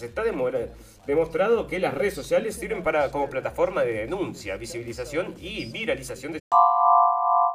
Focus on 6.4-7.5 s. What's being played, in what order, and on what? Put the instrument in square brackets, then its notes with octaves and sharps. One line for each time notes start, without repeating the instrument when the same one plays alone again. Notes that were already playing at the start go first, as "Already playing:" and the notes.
[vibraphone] F5 F#5 A5 B5 C6 D6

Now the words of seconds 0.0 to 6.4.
Está demostrado que las redes sociales sirven para como plataforma de denuncia, visibilización y viralización de